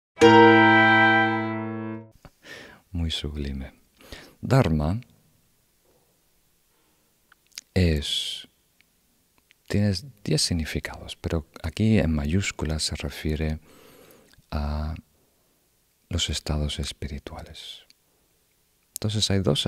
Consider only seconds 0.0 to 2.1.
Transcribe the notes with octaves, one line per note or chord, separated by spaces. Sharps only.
A2 E4 A#4 G5